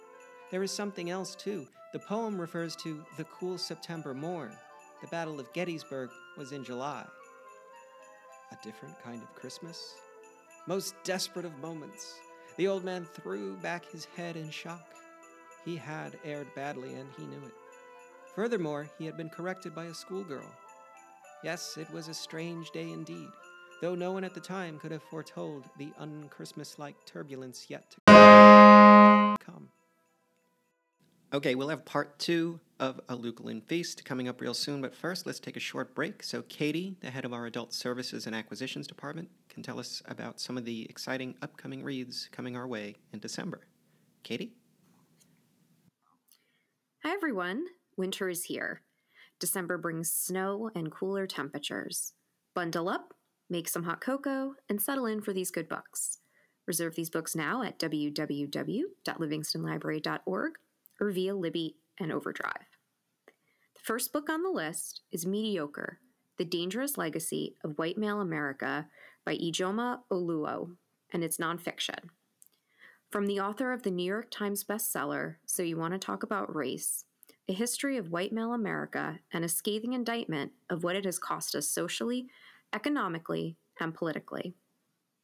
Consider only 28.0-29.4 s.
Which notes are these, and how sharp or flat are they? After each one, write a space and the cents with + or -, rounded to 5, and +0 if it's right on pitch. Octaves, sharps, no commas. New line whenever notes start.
G#3 +0 C5 +0